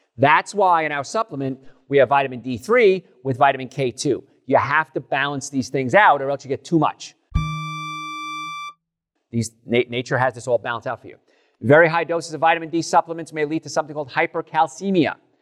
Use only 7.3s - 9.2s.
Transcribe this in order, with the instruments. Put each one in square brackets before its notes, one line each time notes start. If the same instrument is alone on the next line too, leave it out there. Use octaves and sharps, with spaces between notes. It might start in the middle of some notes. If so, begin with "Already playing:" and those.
[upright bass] D#3 [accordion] D6